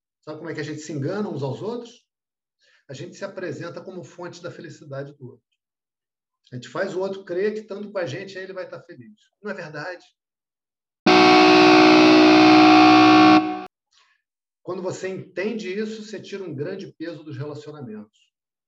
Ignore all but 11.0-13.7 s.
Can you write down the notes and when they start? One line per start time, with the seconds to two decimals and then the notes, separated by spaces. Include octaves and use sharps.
11.07 D#4 F#4